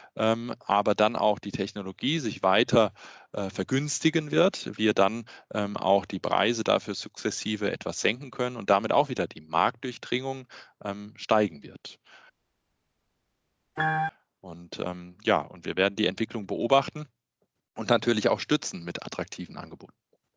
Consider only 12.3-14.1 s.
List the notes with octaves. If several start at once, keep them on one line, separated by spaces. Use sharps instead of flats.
D#3 G5 G#6